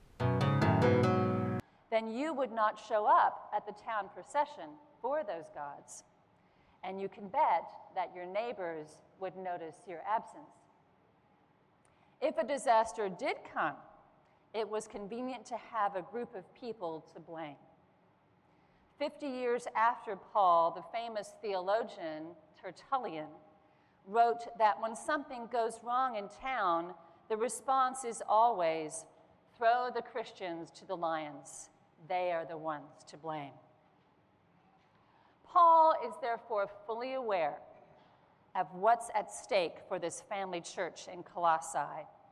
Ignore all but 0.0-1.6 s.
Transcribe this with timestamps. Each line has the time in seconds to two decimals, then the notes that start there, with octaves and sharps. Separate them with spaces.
0.20 F#2 B2
0.40 G#2 C#3
0.61 F#2 A2 D#3
0.82 G#2 B2 E3
1.03 F#3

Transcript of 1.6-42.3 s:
then you would not show up at the town procession for those gods. And you can bet that your neighbors would notice your absence. If a disaster did come, it was convenient to have a group of people to blame. Fifty years after Paul, the famous theologian Tertullian wrote that when something goes wrong in town, the response is always throw the Christians to the lions. They are the ones to blame. Paul is therefore fully aware of what's at stake for this family church in Colossae.